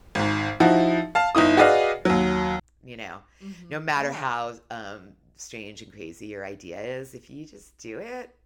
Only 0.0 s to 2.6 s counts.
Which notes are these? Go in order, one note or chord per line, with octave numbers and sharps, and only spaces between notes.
G#1 G#2
F3 D#4 E4 F#4
F5 A5
G1 D#4 E4 D#6
F#4 G#4 B4 D5 D#5 F5
D#2 F#3